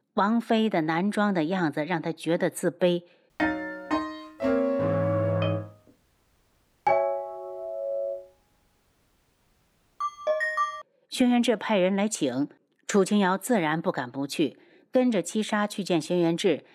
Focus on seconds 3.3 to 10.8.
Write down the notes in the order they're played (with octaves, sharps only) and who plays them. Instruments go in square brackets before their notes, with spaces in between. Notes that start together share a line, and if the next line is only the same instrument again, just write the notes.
[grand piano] F#3 F5 A6 [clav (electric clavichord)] D#4
[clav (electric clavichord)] D#4 [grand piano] D#5 C6
[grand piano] A#3 C4 E5 [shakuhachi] C#5
[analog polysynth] G#2 E3
[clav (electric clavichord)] D#5
[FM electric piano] F#4 C#5 E5 [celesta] G#5
[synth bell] D6
D#5
A#6
D6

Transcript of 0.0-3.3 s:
王妃的男装的样子让他觉得自卑。